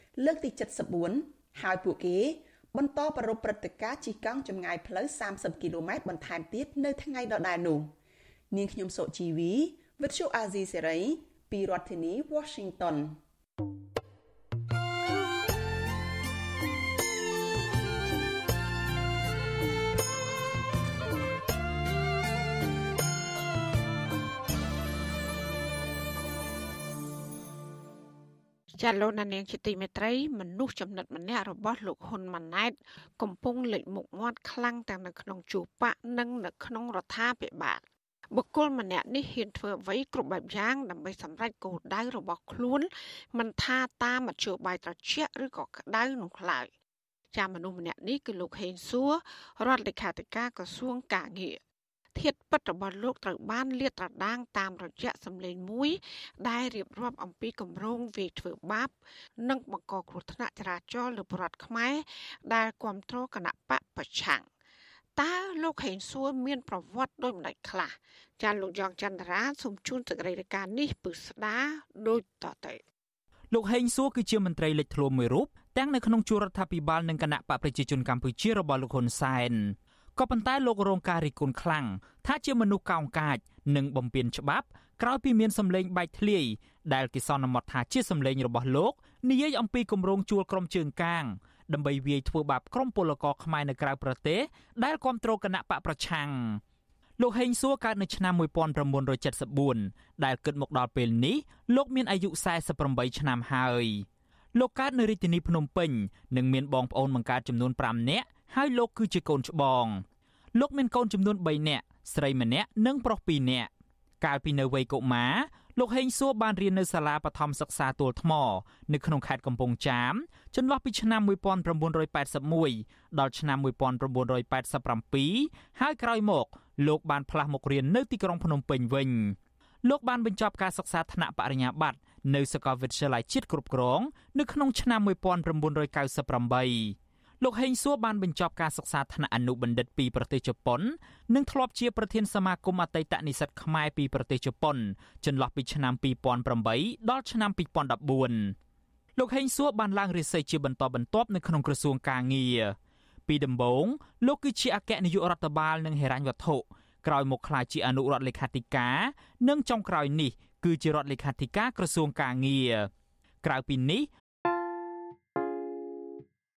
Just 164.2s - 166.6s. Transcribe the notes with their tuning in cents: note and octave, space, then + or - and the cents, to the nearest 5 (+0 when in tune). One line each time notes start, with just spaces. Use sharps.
F4 -15 A5 -5
C#4 +30 F4 +0 G#4 +0